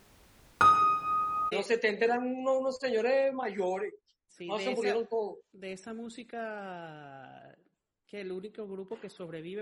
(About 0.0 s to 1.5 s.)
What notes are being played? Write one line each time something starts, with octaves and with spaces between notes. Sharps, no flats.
D#6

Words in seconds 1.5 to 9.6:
en los 70 eran unos, unos señores mayores. Sí, no, de, se esa, murieron todos. de esa música que el único grupo que sobrevive,